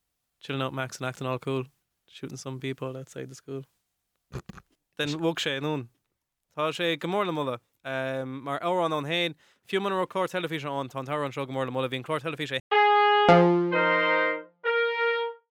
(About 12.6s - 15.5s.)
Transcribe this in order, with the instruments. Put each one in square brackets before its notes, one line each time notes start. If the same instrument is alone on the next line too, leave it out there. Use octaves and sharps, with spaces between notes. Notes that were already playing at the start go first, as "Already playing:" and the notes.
[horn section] G#4
[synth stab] F3
[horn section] D#4 A#4 C5
A#4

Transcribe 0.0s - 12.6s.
chilling out Max and acting all cool, shooting some people outside the school. then woke sé noon. Tá sé gomórla mulle. Um, mar árán an hain, fiú man ro chlár telefíe an tá tar an seo gomórla mulle, hín chlár telefíe